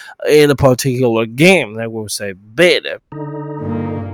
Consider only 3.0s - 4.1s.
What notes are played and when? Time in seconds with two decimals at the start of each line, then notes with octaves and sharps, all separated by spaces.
3.12 D3 D#4
3.61 G2 A#2 A#3